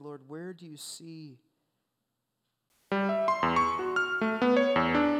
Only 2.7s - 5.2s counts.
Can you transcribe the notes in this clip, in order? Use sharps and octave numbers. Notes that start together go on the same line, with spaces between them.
G3
E5
C6
E2
C#6
F#4
F6
A3
B3
C#5
E2
D4